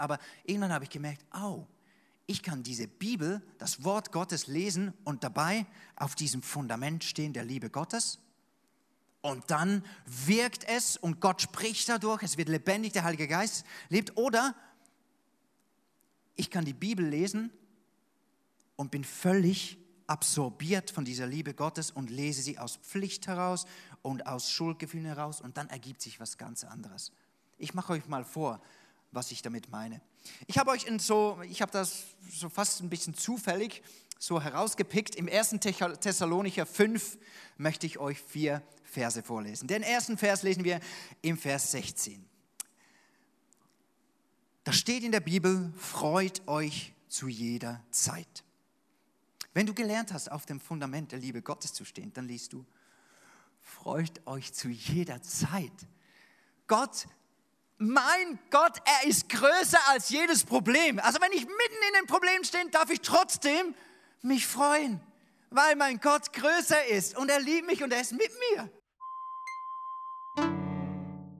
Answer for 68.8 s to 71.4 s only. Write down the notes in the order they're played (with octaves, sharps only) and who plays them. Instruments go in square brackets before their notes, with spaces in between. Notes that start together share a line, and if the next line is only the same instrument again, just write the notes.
[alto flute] C6
[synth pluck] C7
[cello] F#2 D3 [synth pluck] D4 E4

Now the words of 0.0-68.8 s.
Aber irgendwann habe ich gemerkt, au, ich kann diese Bibel, das Wort Gottes lesen und dabei auf diesem Fundament stehen der Liebe Gottes und dann wirkt es und Gott spricht dadurch, es wird lebendig, der Heilige Geist lebt. Oder ich kann die Bibel lesen und bin völlig absorbiert von dieser Liebe Gottes und lese sie aus Pflicht heraus und aus Schuldgefühlen heraus und dann ergibt sich was ganz anderes. Ich mache euch mal vor, was ich damit meine. Ich habe euch in so, ich habe das so fast ein bisschen zufällig so herausgepickt. Im 1. Thessalonicher 5 möchte ich euch vier Verse vorlesen. Den ersten Vers lesen wir im Vers 16. Da steht in der Bibel, freut euch zu jeder Zeit. Wenn du gelernt hast, auf dem Fundament der Liebe Gottes zu stehen, dann liest du, freut euch zu jeder Zeit. Gott mein Gott, er ist größer als jedes Problem. Also wenn ich mitten in dem Problem stehe, darf ich trotzdem mich freuen, weil mein Gott größer ist und er liebt mich und er ist mit mir.